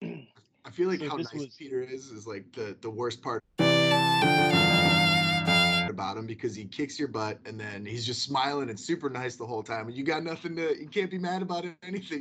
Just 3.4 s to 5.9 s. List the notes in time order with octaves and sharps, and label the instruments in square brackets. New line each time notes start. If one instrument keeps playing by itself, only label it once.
[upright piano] C3 E3 [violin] D5
[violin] A5
[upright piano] D3 F3 [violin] G5
[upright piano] D3 F3
[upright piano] E2 G2 [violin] F5
[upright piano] F2
E2 G2
[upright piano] F2 [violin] F5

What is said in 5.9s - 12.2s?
about him because he kicks your butt and then he's just smiling and super nice the whole time and you got nothing to you can't be mad about anything.